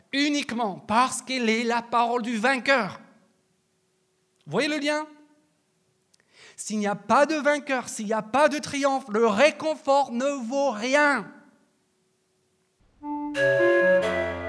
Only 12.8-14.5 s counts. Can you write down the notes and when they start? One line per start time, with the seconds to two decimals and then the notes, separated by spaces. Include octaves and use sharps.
13.02 D4
13.35 C3 C#5
13.59 F4
13.82 F#3
14.02 F2 E5